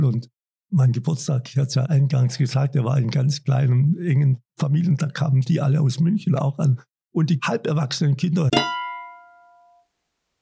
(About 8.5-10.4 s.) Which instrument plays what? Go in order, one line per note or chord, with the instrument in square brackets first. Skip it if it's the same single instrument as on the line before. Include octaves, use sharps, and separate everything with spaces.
[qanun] F5 B5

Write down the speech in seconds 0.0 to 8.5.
und mein Geburtstag, ich hatte es ja eingangs gesagt, der war in ganz kleinen, engen Familien, da kamen die alle aus München auch an. Und die halb erwachsenen Kinder